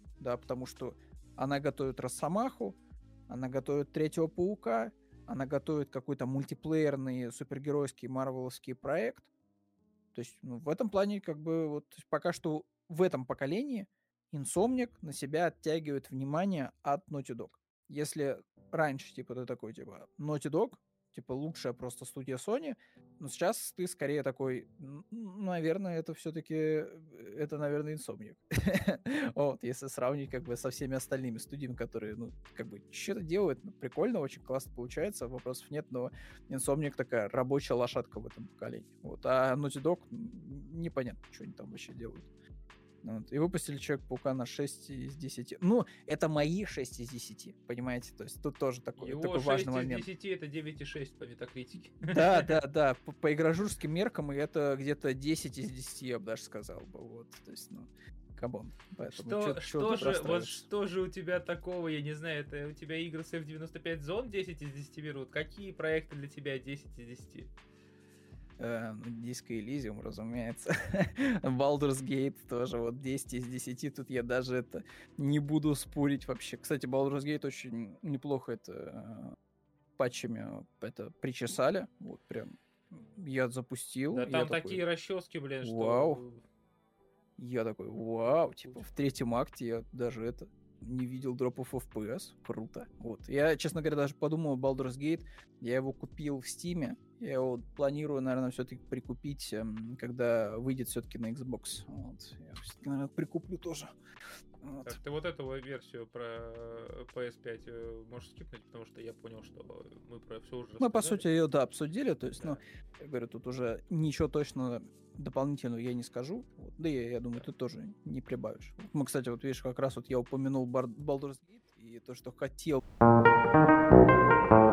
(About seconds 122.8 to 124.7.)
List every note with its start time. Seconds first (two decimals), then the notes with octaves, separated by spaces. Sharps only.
123.01 A#2
123.25 A#4
123.54 D#3
123.68 D#4
123.92 B1
124.09 C5
124.31 A#4
124.51 A2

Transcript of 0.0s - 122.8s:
да, потому что она готовит Росомаху, она готовит Третьего Паука, она готовит какой-то мультиплеерный супергеройский марвеловский проект. То есть ну, в этом плане как бы вот пока что в этом поколении Инсомник на себя оттягивает внимание от Naughty Dog. Если раньше, типа, ты такой, типа, Naughty Dog, типа, лучшая просто студия Sony, но сейчас ты скорее такой, наверное, это все-таки, это, наверное, Insomniac. вот, если сравнить, как бы, со всеми остальными студиями, которые, ну, как бы, что-то делают, ну, прикольно, очень классно получается, вопросов нет, но Insomniac такая рабочая лошадка в этом поколении. Вот, а Naughty Dog, непонятно, что они там вообще делают. Вот. И выпустили Человек-паука на 6 из 10. Ну, это мои 6 из 10, понимаете? То есть тут тоже такой, Его такой важный момент. 6 из 10 это 9,6 по метакритике. Да, да, да. По, по игрожурским меркам и это где-то 10 из 10, я бы даже сказал бы. Вот, то есть, ну, кабон. Поэтому что, чё, что, же, вот что же у тебя такого, я не знаю, это у тебя игры с F95 зон 10 из 10 берут? Какие проекты для тебя 10 из 10? Э, Диско Elysium, разумеется. Baldur's Gate тоже вот 10 из 10. Тут я даже это не буду спорить вообще. Кстати, Baldur's Gate очень неплохо это э, патчами это причесали. Вот прям я запустил. Да там такие такой, расчески, блин, что... Вау. Я такой, вау, типа в третьем акте я даже это не видел дропов FPS. Круто. Вот. Я, честно говоря, даже подумал Baldur's Gate. Я его купил в Стиме. Я его планирую, наверное, все-таки прикупить, эм, когда выйдет все-таки на Xbox. Вот. Я все-таки, наверное, прикуплю тоже. Вот. Так, ты вот эту версию про PS5 э, можешь скипнуть, потому что я понял, что мы про все уже Мы, по сути, ее, да, обсудили. То есть, да. ну, я говорю, тут уже ничего точно дополнительного я не скажу. Вот. Да и я думаю, да. ты тоже не прибавишь. Мы, кстати, вот видишь, как раз вот я упомянул Baldur's Gate, и то, что хотел